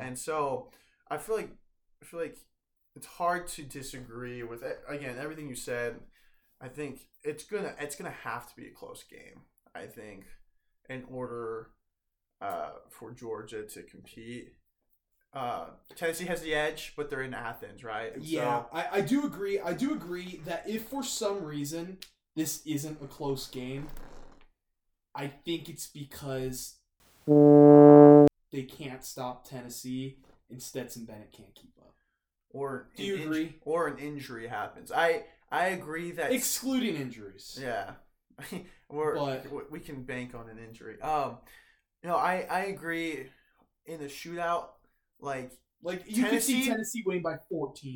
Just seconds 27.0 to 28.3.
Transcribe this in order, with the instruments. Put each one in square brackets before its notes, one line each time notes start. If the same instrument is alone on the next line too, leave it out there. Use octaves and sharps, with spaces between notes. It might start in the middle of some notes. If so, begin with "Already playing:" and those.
[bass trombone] D3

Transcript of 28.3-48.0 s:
they can't stop Tennessee and Stetson Bennett can't keep up. or Do you inj- agree? or an injury happens. I I agree that Excluding injuries. Yeah, we- we can bank on an injury. Um, no, I I agree in the shootout, like Like you could see Tennessee- winning by 14.